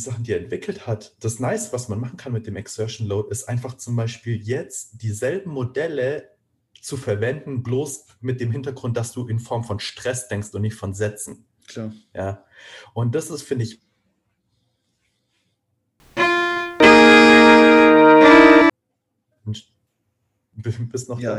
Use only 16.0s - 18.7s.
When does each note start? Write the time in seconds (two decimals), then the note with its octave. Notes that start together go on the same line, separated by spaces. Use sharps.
16.17 F4
16.80 A#3 D#4 G#4 A#4
18.20 D4 E4